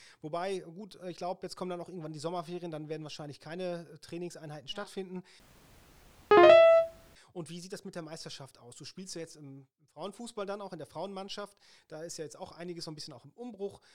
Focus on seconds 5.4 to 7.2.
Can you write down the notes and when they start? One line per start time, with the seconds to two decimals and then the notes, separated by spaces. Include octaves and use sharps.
6.31 G#4
6.37 F4
6.43 D#5
6.49 E5